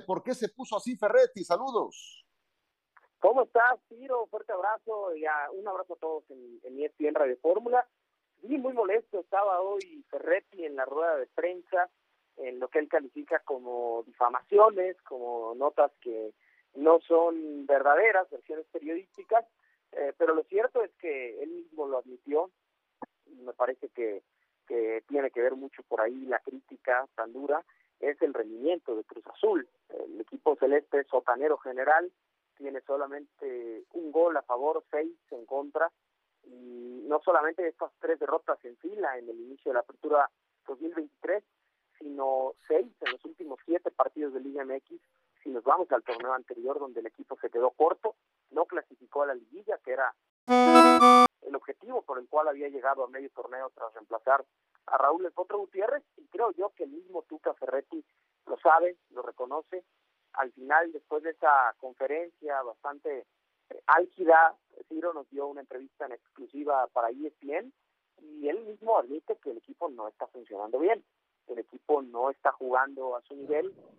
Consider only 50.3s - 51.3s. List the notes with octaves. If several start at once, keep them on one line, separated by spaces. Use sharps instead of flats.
B3
E4
E6
B3
B3 D6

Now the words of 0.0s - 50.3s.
¿Por qué se puso así Ferretti? Saludos. ¿Cómo estás, Tiro? Fuerte abrazo y un abrazo a todos en, en ESPN Radio Fórmula. Sí, muy molesto estaba hoy Ferretti en la rueda de prensa, en lo que él califica como difamaciones, como notas que no son verdaderas, versiones periodísticas, eh, pero lo cierto es que él mismo lo admitió. Me parece que, que tiene que ver mucho por ahí la crítica tan dura. Es el rendimiento de Cruz Azul. El equipo celeste sotanero general tiene solamente un gol a favor, seis en contra. Y no solamente estas tres derrotas en fila en el inicio de la apertura 2023, sino seis en los últimos siete partidos de Liga MX. Si nos vamos al torneo anterior donde el equipo se quedó corto, no clasificó a la liguilla, que era